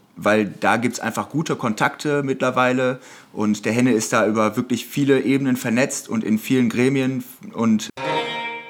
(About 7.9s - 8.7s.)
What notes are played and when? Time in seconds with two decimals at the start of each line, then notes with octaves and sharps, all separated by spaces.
7.97 C3
8.05 D#3
8.12 A#3